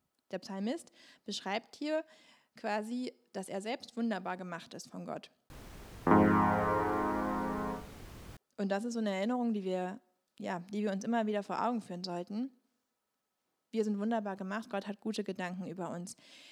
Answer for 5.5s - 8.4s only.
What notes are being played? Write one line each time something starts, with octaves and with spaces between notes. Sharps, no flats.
F2 G#2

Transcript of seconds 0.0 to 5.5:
Der Psalmist beschreibt hier quasi, dass er selbst wunderbar gemacht ist von Gott.